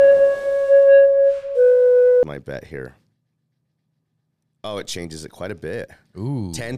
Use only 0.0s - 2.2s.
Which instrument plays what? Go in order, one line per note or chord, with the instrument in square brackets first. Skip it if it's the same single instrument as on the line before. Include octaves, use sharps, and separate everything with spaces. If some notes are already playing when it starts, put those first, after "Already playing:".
Already playing: [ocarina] C#5
B4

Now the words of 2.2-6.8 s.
my bet here. Oh, it changes it quite a bit. Ooh. 10